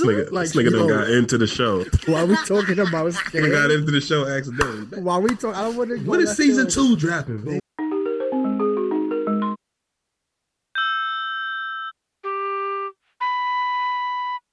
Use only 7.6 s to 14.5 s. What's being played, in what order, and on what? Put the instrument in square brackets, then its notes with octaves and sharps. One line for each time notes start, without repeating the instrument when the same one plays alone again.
[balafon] D#4
G4
A#4
C5
C4
G#3
G#4
F#4
D#4
A#4
G#3
C6
[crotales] E6 G6
[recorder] G4
B5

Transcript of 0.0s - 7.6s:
Nigga, like this nigga done got into the show. While we talking about Nigga got into the show accidentally. while we talk, I don't want to. When is season two dropping, But baby?